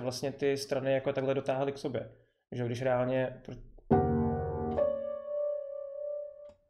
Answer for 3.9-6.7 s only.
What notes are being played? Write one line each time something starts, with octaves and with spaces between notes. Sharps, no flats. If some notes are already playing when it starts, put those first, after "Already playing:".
F#1 D#2 G4 A#4 F#5
C#5 D5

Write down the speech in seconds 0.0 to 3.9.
vlastně ty strany jako takhle dotáhli k sobě, že když reálně